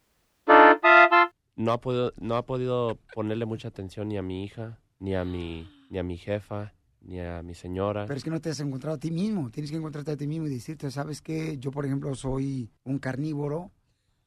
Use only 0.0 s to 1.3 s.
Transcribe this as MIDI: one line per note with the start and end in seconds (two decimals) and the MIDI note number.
0.49 0.71 62
0.49 0.71 63
0.49 0.71 65
0.49 0.71 69
0.49 0.71 74
0.84 1.04 65
0.84 1.04 76
0.84 1.04 77
0.84 1.04 81
0.84 1.04 87
1.12 1.23 65
1.12 1.23 81
1.12 1.23 84
1.12 1.23 88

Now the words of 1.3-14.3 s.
no ha podido, no ha podido ponerle mucha atención ni a mi hija, ni a mi, ni a mi jefa, ni a mi señora. Pero es que no te has encontrado a ti mismo. Tienes que encontrarte a ti mismo y decirte, ¿sabes qué? Yo, por ejemplo, soy un carnívoro